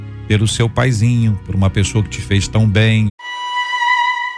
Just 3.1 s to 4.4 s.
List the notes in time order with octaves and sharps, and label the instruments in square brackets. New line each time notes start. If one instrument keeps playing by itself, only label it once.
[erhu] B5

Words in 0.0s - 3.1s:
pelo seu paizinho, por uma pessoa que te fez tão bem.